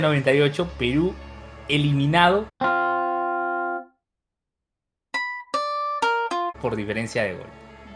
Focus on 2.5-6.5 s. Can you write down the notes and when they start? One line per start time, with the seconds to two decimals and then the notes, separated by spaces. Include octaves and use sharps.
2.61 C4 F4
5.14 B5
5.54 D5
6.02 A#4
6.31 F4